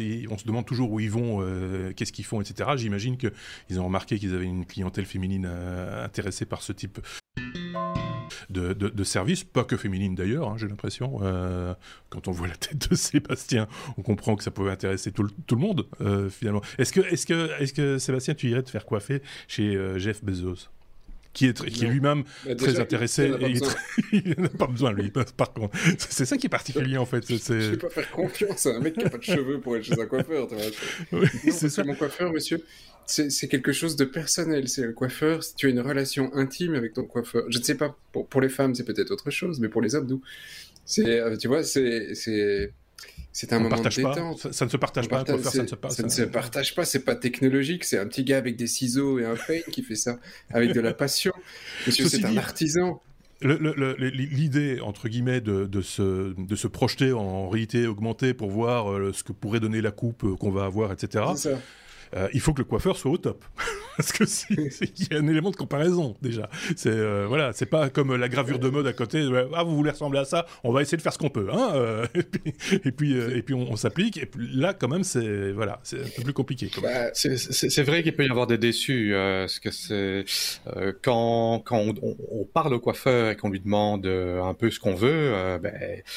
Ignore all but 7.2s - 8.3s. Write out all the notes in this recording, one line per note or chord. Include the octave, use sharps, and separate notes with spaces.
B2 A6
F3
C#5 E5 C6
A#2 D#3 F3